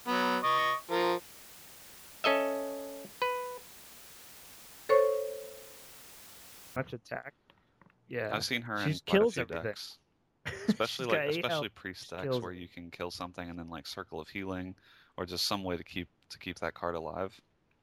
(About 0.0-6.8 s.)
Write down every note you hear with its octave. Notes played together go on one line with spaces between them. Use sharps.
F#3 B3
D#5 C#6
F3 A#4
C#4 A4 D#5 E5
B4
A4 C5 C#5 C#6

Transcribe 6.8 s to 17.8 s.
much attack. Yeah, I've seen her She in just quite a few decks, especially like especially priest decks kills where you can kill something and then like circle of healing, or just some way to keep to keep that card alive.